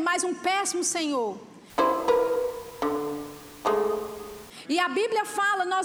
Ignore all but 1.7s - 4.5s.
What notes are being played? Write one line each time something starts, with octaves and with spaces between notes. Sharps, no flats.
G3 E4 C5
A#4 B4
D3
G#3 A3 G4